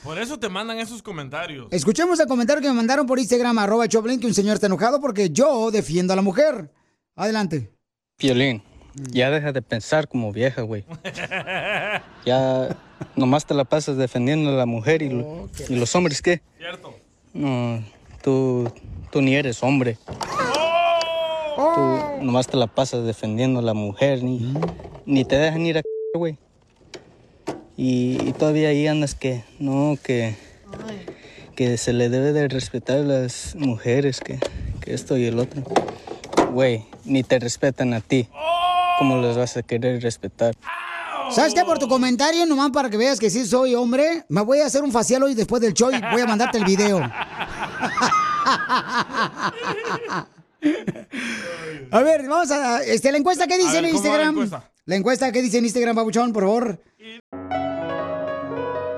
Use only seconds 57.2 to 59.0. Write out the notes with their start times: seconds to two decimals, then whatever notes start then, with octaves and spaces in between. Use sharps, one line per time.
57.33 F#2
57.51 F#5
57.54 C#3 E5
57.77 E3 B4
57.89 C#5
57.98 F#2 D#5
58.20 F#2
58.28 C#5
58.42 C#3
58.51 A#4
58.56 B4
58.64 F#2
58.75 D#5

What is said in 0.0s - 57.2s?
Por eso te mandan esos comentarios. Escuchemos el comentario que me mandaron por Instagram, arroba Choplin, que un señor está enojado porque yo defiendo a la mujer. Adelante. Piolín, ya deja de pensar como vieja, güey. Ya nomás te la pasas defendiendo a la mujer y, lo- y los hombres, ¿qué? Cierto. No, tú, tú ni eres hombre. Tú nomás te la pasas defendiendo a la mujer, ni, ni te dejan ir a c- güey. Y, y todavía ahí andas que, no, que, que se le debe de respetar a las mujeres, que, que esto y el otro. Güey, ni te respetan a ti. ¿Cómo les vas a querer respetar? ¿Sabes qué? Por tu comentario, nomás para que veas que sí soy hombre, me voy a hacer un facial hoy después del show y voy a mandarte el video. A ver, vamos a... Este, la encuesta que dice en ver, ¿cómo va la Instagram. encuesta? La encuesta que dice en Instagram, Babuchón, por favor.